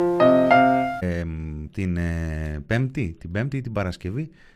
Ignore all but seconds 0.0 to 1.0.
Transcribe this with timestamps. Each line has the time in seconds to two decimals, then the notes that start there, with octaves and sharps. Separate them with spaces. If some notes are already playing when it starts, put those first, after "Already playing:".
Already playing: F3
0.20 C3 D#5
0.51 C3 F5